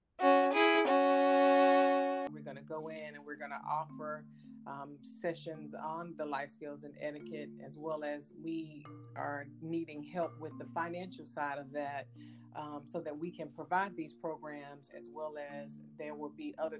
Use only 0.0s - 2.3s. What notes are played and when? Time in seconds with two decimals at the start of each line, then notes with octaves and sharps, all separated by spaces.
0.21 C#4 F#4
0.54 E4 G#4
0.87 C#4 F#4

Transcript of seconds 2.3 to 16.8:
we're going to go in and we're going to offer um, sessions on the life skills and etiquette, as well as we are needing help with the financial side of that um, so that we can provide these programs, as well as there will be other